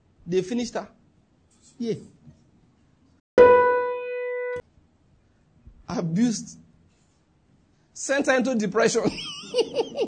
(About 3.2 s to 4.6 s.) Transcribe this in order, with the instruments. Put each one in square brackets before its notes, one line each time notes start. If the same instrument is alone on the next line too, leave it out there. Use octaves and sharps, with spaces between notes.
[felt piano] B4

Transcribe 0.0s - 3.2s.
They finished her. Yeah.